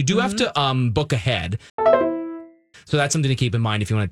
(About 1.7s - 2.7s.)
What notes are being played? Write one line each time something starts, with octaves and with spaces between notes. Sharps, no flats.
A4
E5
C5
E4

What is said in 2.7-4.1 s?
So that's something to keep in mind if you want.